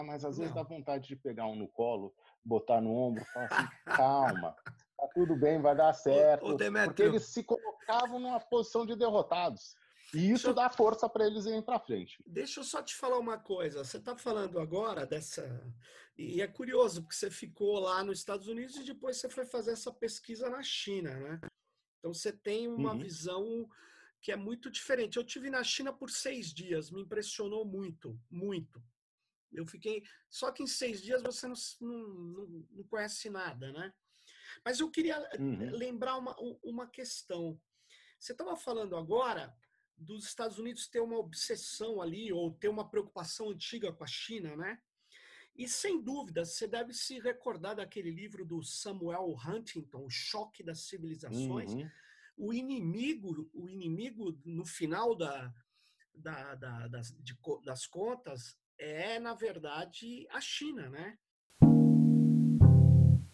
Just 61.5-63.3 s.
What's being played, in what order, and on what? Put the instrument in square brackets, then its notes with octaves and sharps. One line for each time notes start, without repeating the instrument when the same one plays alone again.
[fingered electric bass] D#3 A#3 C#4
F#2 C3 E3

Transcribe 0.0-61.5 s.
Mas às vezes não. dá vontade de pegar um no colo, botar no ombro, falar assim, calma, tá tudo bem, vai dar certo, ô, ô porque eles se colocavam numa posição de derrotados. E isso dá força para eles irem para frente. Deixa eu só te falar uma coisa. Você está falando agora dessa. E é curioso, porque você ficou lá nos Estados Unidos e depois você foi fazer essa pesquisa na China, né? Então você tem uma uhum. visão que é muito diferente. Eu tive na China por seis dias, me impressionou muito, muito. Eu fiquei. Só que em seis dias você não, não, não conhece nada, né? Mas eu queria uhum. lembrar uma, uma questão. Você estava falando agora dos Estados Unidos ter uma obsessão ali, ou ter uma preocupação antiga com a China, né? E sem dúvida, você deve se recordar daquele livro do Samuel Huntington, O Choque das Civilizações. Uhum. O inimigo, o inimigo no final da, da, da, das, de, das contas é, na verdade, a China, né?